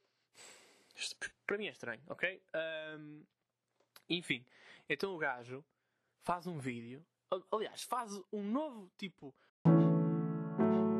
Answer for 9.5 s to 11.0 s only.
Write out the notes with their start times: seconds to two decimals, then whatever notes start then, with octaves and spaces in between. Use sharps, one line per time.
9.65 D3 E3 A3 C#4
10.58 A2 F#3 A3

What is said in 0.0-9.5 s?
Isto, para mim é estranho, ok? Um, enfim, então o gajo faz um vídeo. Aliás, faz um novo tipo,